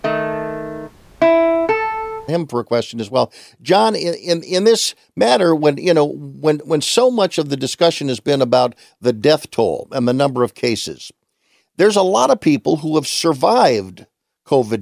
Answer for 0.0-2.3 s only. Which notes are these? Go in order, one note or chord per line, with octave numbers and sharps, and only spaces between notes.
D#3 A3
E4
A4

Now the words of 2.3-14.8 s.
him for a question as well. John, in, in, in this matter, when you know when when so much of the discussion has been about the death toll and the number of cases, there's a lot of people who have survived COVID